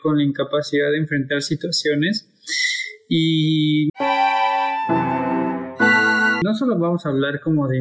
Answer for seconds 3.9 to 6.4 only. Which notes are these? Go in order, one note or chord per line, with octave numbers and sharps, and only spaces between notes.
C#4 G5 A5 B5
F#2 C3 E3
A2 B3 A5 F6 F#6 B6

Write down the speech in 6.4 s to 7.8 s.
no solo vamos a hablar como de